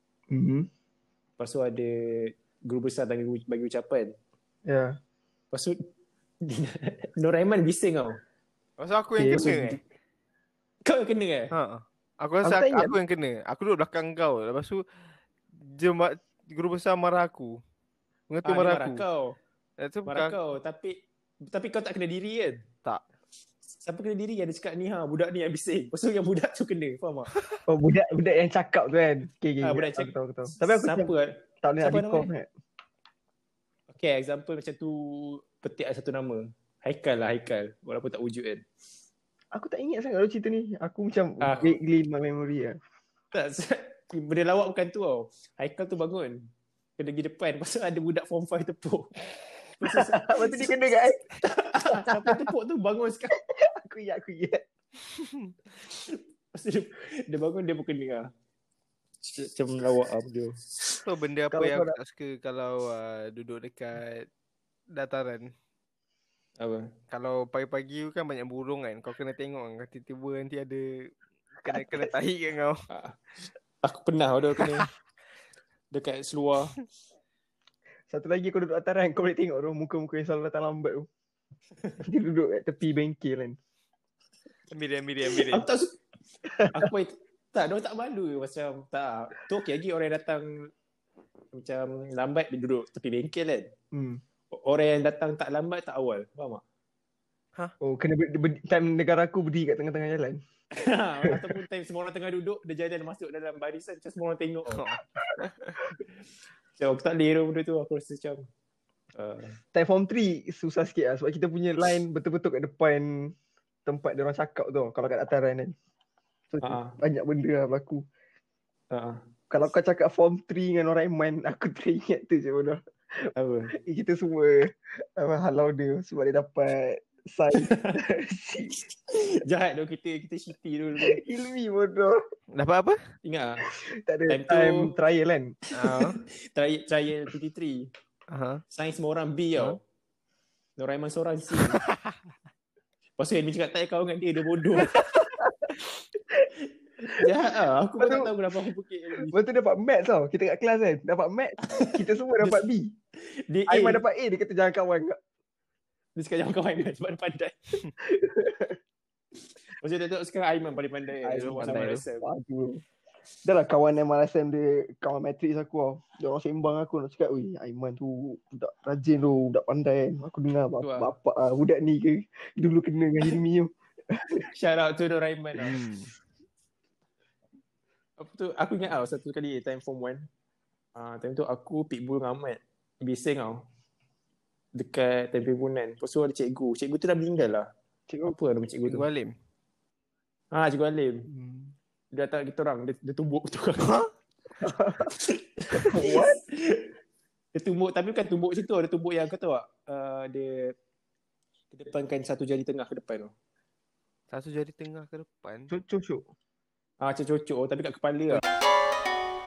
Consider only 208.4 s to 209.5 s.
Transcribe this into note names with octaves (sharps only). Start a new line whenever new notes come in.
F4 F5 G5
G#4 C#5 D5 B5
D#5
F#4